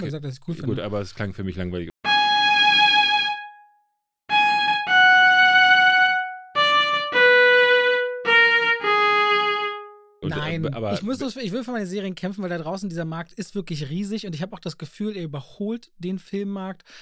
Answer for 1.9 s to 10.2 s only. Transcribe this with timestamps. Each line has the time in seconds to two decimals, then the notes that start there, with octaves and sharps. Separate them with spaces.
2.06 G#5
4.30 G#5
4.88 F#5
6.56 D5
7.13 B4
8.25 A#4
8.82 G#4